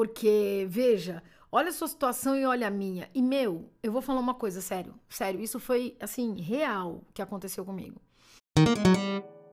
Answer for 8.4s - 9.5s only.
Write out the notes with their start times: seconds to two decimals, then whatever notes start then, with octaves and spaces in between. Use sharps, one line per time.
8.57 D#3
8.66 A#3
8.75 G#3
8.85 F#3
8.94 G3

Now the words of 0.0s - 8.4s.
Porque, veja, Olha a sua situação e olha a minha. E meu, eu vou falar uma coisa, sério. Sério, isso foi assim, real que aconteceu comigo.